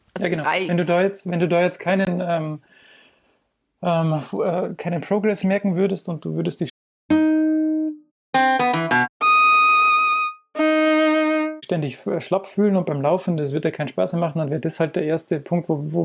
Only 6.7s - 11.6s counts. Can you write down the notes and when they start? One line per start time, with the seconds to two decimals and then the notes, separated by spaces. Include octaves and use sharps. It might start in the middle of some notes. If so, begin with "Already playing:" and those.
7.10 D#4
8.34 C4
8.59 B3
8.73 E3
8.91 B2
9.23 D#6
10.57 D#4